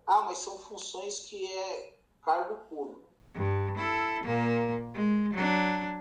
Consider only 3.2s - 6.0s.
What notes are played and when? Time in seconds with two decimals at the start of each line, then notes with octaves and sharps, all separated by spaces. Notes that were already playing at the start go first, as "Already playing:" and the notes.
3.34 G2
3.78 E4 A4
4.24 A#2 A#3
4.94 G#3
5.33 F#3 D4